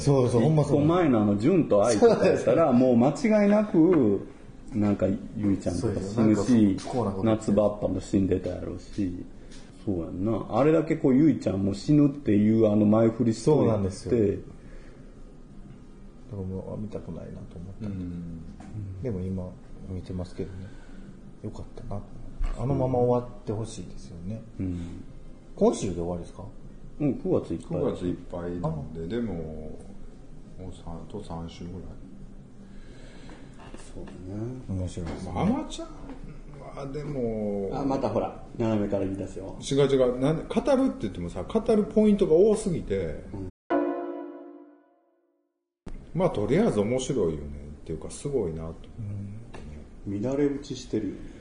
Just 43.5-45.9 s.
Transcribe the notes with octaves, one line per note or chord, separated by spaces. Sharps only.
C#4 D4 E4 F4 B4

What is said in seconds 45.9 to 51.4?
まあとりあえず面白いよねっていうかすごいなと、乱れ打ちしてるよね。